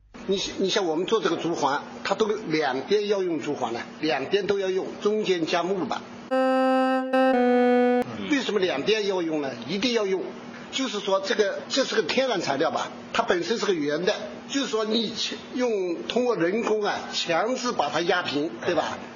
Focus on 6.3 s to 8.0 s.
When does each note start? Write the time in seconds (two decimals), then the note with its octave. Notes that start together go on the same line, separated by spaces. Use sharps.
6.31 C4
7.13 C4
7.33 B3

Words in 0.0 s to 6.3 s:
你你像我们做这个竹环，它都两边要用竹环呢，两边都要用，中间加木板。